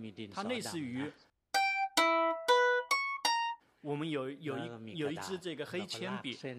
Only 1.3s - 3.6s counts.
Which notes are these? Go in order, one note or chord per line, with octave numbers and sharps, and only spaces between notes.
G5
E4
B4
C#6
A#5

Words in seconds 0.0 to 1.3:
它类似于。